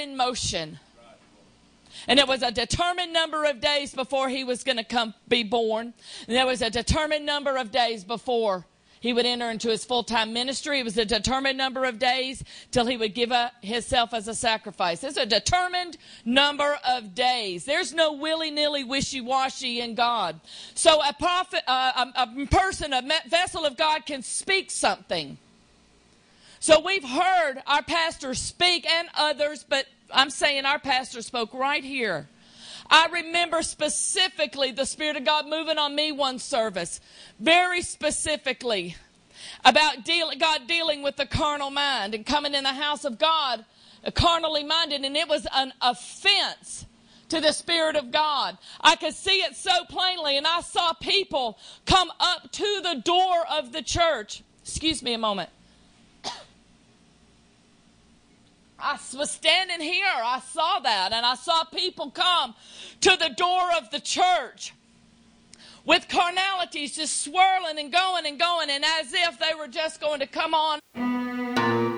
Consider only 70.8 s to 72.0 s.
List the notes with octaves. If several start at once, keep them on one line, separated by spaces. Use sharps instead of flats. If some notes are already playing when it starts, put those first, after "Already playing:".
B3
A#2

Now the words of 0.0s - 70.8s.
in motion. And it was a determined number of days before he was going to come be born. And there was a determined number of days before he would enter into his full time ministry. It was a determined number of days till he would give up himself as a sacrifice. It's a determined number of days. There's no willy nilly, wishy washy in God. So a prophet, uh, a, a person, a vessel of God can speak something. So we've heard our pastor speak and others, but I'm saying our pastor spoke right here. I remember specifically the Spirit of God moving on me one service, very specifically about deal, God dealing with the carnal mind and coming in the house of God uh, carnally minded, and it was an offense to the Spirit of God. I could see it so plainly, and I saw people come up to the door of the church. Excuse me a moment. I was standing here. I saw that, and I saw people come to the door of the church with carnalities just swirling and going and going, and as if they were just going to come on